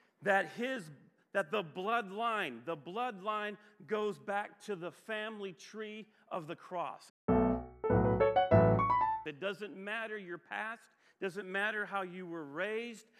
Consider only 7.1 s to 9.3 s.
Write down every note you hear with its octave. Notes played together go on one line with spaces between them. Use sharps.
B1 B2 A3 A4
A4
B1 A2 F#3 B4
B4
A4 C#5
C#5 F#5
A1 A2 F#3 B4 E5
C#6
B5
A5